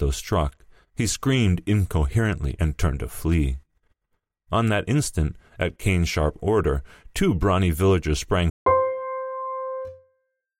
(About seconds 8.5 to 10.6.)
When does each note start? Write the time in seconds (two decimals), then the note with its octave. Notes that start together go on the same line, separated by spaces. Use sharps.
8.66 C5 C6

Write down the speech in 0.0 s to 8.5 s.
though struck. He screamed incoherently and turned to flee. On that instant, at Kane's sharp order, two brawny villagers sprang